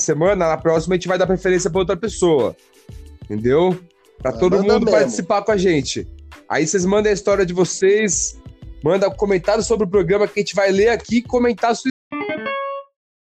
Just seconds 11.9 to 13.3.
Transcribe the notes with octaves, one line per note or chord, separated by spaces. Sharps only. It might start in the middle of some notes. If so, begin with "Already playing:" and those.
D4
G#4
D#4
A3
C#5